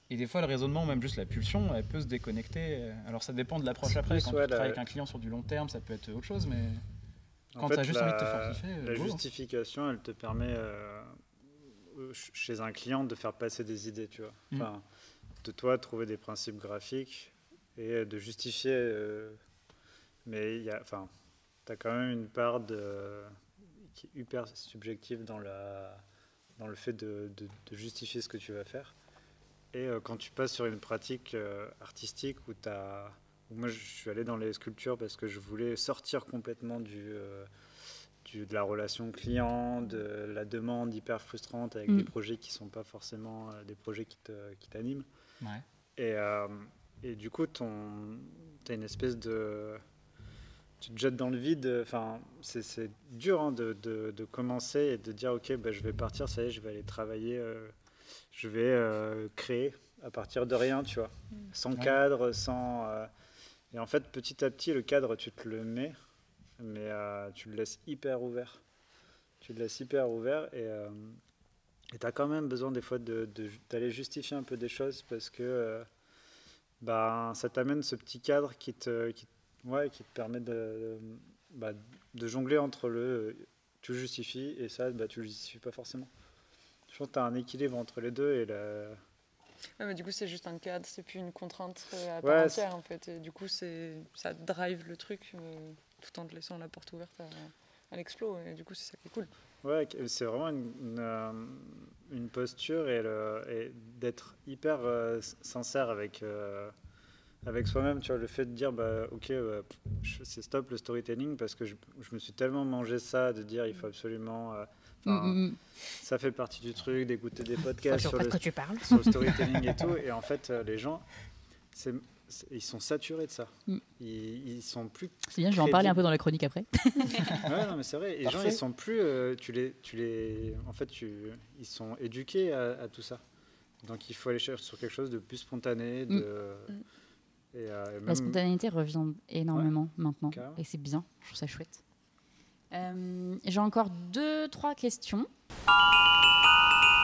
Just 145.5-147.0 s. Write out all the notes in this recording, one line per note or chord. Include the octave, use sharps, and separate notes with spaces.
G#5 B5 D6 F6 F7
F#7
D#7 F7
F#7
F7
E7 F#7
A#5 D#6 F#6 D#7 F7
E7
D#7 F7